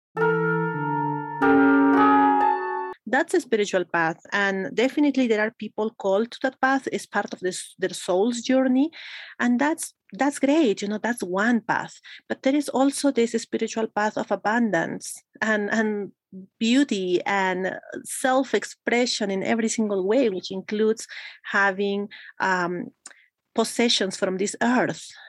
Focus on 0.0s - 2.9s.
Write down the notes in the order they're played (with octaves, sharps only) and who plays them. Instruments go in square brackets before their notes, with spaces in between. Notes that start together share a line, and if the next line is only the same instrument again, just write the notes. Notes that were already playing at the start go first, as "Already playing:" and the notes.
[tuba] E3 [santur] A4 A#4
[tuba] D3
[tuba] C#4 [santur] G4 A4 A#4
[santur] F#4 G#4
A5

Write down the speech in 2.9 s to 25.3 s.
That's a spiritual path. And definitely there are people called to that path. As part of this their soul's journey. And that's that's great you know that's one path. But there is also this spiritual path of abundance. And and beauty and self expression in every single way, which includes having um, possessions from this earth